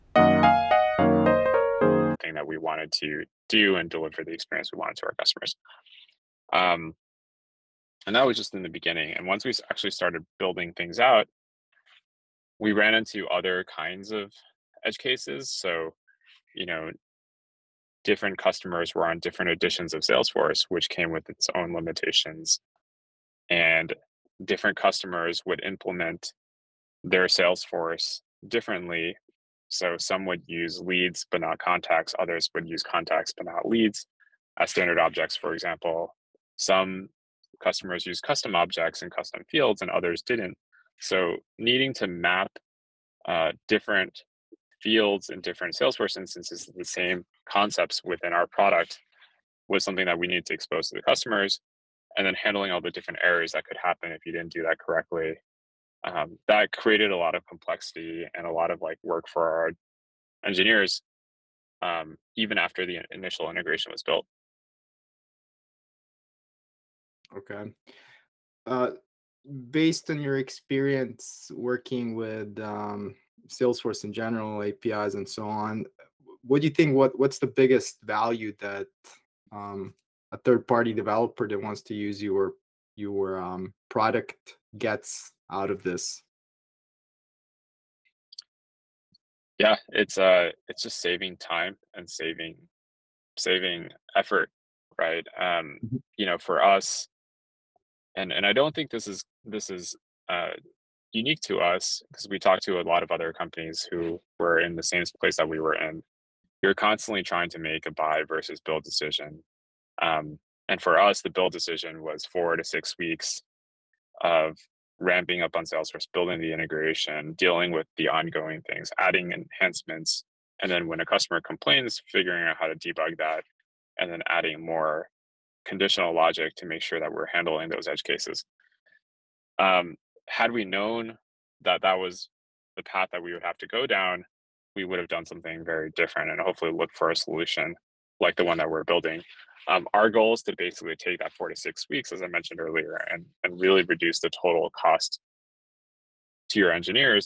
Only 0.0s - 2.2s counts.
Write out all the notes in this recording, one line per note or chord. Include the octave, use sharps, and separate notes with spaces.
F#2 D#3 A#3 D#5 F#5
F5 G#5
D#5 F#5
F#2 D#3 A#3 C#5 F5
C5 D#5
C5
A#4 C#5
F#2 D#3 A#3 G#4 C5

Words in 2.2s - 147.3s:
thing that we wanted to do and deliver the experience we wanted to our customers. Um, and that was just in the beginning. And once we actually started building things out, we ran into other kinds of edge cases. So, you know, different customers were on different editions of Salesforce, which came with its own limitations. And different customers would implement their Salesforce differently. So some would use leads but not contacts, others would use contacts but not leads as standard objects, for example. Some customers use custom objects and custom fields and others didn't. So needing to map uh, different fields and different Salesforce instances the same concepts within our product was something that we needed to expose to the customers and then handling all the different errors that could happen if you didn't do that correctly. Um, that created a lot of complexity and a lot of like work for our engineers um, even after the initial integration was built. Okay. Uh, based on your experience working with um, Salesforce in general, APIs and so on, what do you think? What what's the biggest value that um, a third party developer that wants to use your your um, product gets out of this? Yeah, it's uh, it's just saving time and saving saving effort, right? Um, mm-hmm. You know, for us, and and I don't think this is this is uh, unique to us because we talked to a lot of other companies who were in the same place that we were in. You're constantly trying to make a buy versus build decision, um, and for us, the build decision was four to six weeks of ramping up on Salesforce, building the integration, dealing with the ongoing things, adding enhancements, and then when a customer complains, figuring out how to debug that, and then adding more conditional logic to make sure that we're handling those edge cases. Um, had we known that that was the path that we would have to go down, we would have done something very different and hopefully look for a solution like the one that we're building. Um, our goal is to basically take that four to six weeks, as I mentioned earlier, and, and really reduce the total cost to your engineers